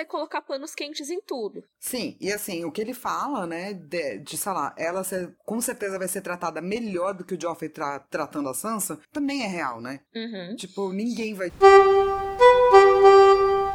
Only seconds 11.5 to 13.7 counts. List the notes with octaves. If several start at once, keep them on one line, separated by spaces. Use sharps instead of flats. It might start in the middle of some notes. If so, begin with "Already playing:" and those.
G4
B4
G4
G4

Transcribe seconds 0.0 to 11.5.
e colocar panos quentes em tudo. Sim, e assim, o que ele fala, né, de, de sei lá, ela ser, com certeza vai ser tratada melhor do que o Joffrey tra tratando a Sansa, também é real, né? Uhum. Tipo, ninguém vai